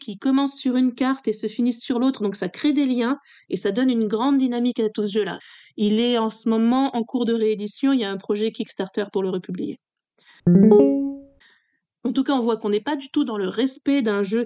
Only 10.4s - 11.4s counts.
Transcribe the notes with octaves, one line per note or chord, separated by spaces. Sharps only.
F3
G3
A3
G#4
C#4